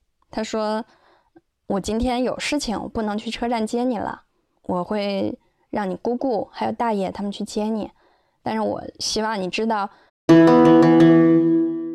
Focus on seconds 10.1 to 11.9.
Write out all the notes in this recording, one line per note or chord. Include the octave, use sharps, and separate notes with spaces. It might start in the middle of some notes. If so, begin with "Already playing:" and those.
E3 E4
B3
E3
E3
E3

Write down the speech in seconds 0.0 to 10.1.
她说：“我今天有事情，我不能去车站接你了，我会让你姑姑还有大爷他们去接你，但是我希望你知道，